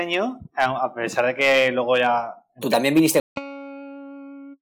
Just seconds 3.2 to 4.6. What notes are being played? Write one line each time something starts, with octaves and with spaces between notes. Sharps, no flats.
C#4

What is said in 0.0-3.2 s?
año, a pesar de que luego ya. Tú también viniste